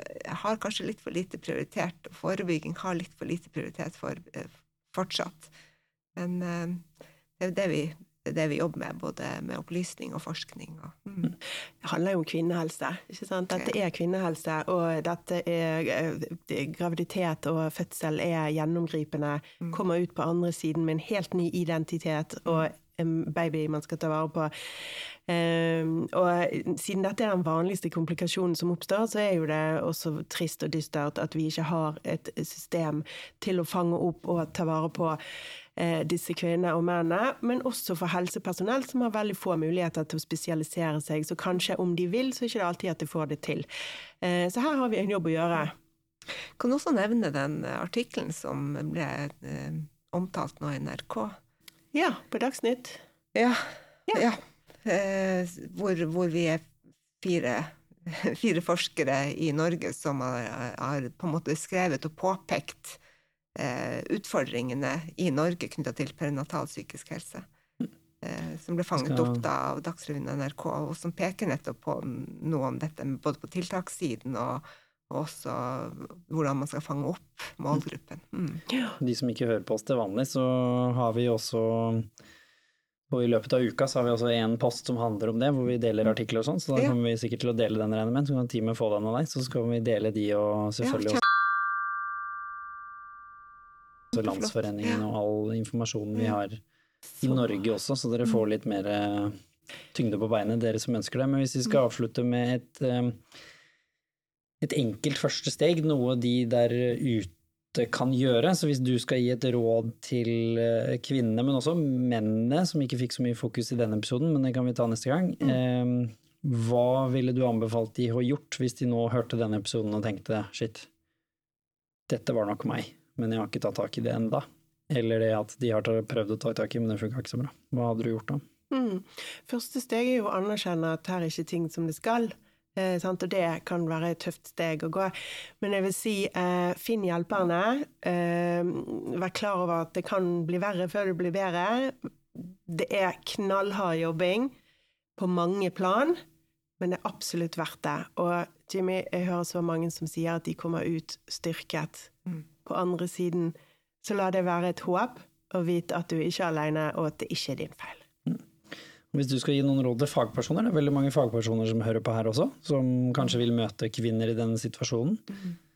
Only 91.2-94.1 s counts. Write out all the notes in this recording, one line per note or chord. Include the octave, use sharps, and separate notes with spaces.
D6 F6 G6